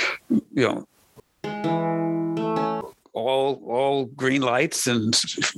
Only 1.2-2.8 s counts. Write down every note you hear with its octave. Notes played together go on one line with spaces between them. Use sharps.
G#3
E3
A3
C#4